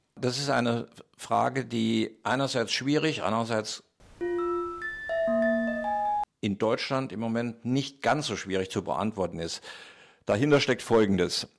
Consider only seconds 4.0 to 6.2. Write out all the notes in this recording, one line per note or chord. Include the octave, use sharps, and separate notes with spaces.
F4
E6
A6
E5
A#3
A6
D#5
G#5
G#5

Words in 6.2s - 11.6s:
in Deutschland im Moment nicht ganz so schwierig zu beantworten ist. Dahinter steckt Folgendes.